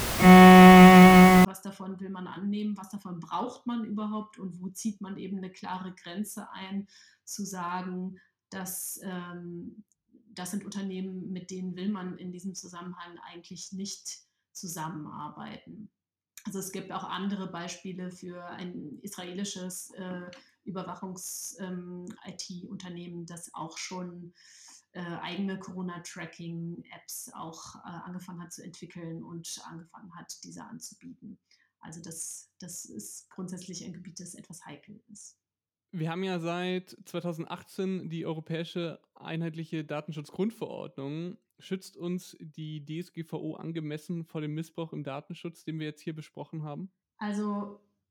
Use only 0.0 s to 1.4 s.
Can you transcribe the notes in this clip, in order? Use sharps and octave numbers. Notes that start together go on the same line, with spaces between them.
F#3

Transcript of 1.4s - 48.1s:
Was davon will man annehmen? Was davon braucht man überhaupt? Und wo zieht man eben eine klare Grenze ein, zu sagen, dass ähm, das sind Unternehmen, mit denen will man in diesem Zusammenhang eigentlich nicht zusammenarbeiten. Also es gibt auch andere Beispiele für ein israelisches äh, Überwachungs-IT-Unternehmen, ähm, das auch schon äh, eigene Corona-Tracking-Apps auch äh, angefangen hat zu entwickeln und angefangen hat, diese anzubieten. Also das, das ist grundsätzlich ein Gebiet, das etwas heikel ist. Wir haben ja seit 2018 die Europäische Einheitliche Datenschutzgrundverordnung. Schützt uns die DSGVO angemessen vor dem Missbrauch im Datenschutz, den wir jetzt hier besprochen haben? Also